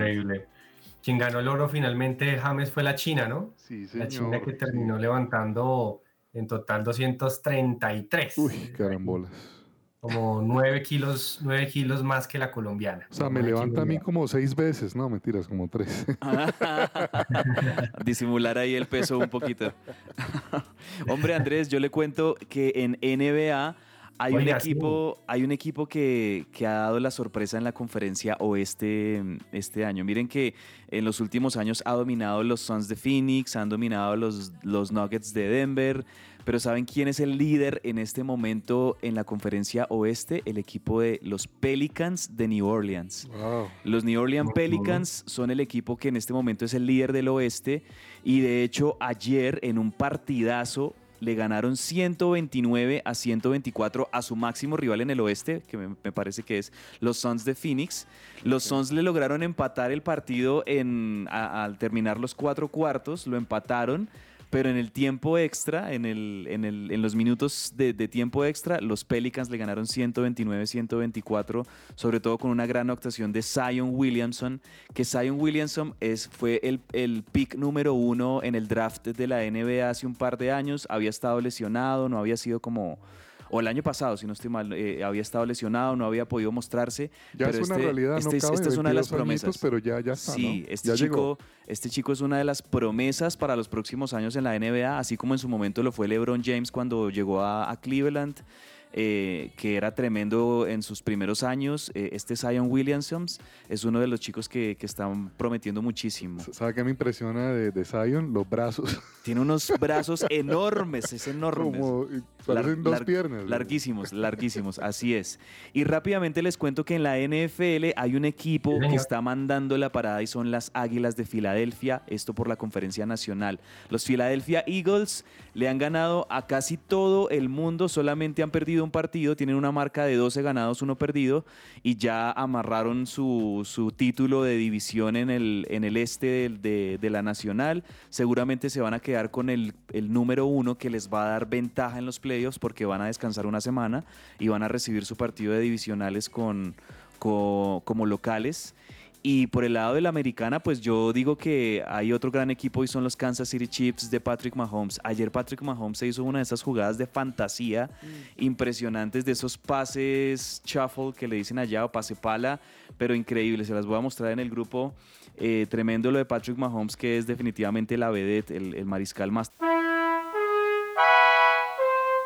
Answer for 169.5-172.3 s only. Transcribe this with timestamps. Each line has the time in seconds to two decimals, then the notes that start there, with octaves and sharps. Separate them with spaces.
169.62 E4
170.34 G#4
170.97 B4 E5 F#5 G#5 B5 C#6
171.79 C5